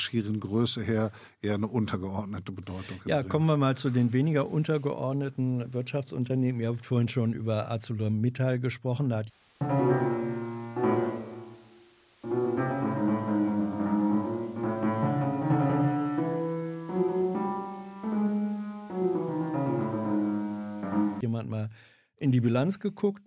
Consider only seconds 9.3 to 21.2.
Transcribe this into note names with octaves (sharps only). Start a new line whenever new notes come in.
D3
C#3
B2
C3
A#2
B2
A2
A#2
A#2
B2
A#2
C3
C#3
A2
G#2
A2
G#2
G#2
G2
G#2
G2
G#2
G#2
A2
A#2
A#2
A2
A2
D3
C#3
D#3
D3
C#3
D3
E3
F#3
F3
F#3
F#3
G3
A3
G#3
F#3
F3
E3
D#3
D#3
C#3
A#2
A2
A2
G#2
G2
G#2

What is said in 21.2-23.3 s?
jemand mal in die Bilanz geguckt